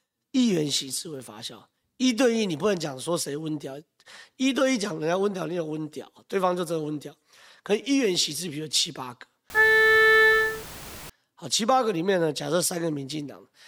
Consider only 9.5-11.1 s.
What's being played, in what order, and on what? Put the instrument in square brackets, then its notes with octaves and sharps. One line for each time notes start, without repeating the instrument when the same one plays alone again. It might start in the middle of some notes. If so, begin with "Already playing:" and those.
[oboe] A4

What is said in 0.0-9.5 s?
议员席次会发酵，一对一你不能讲说谁温掉，一对一讲人家温屌，你有温屌，对方就真的温屌。可以议员席次比如七八个，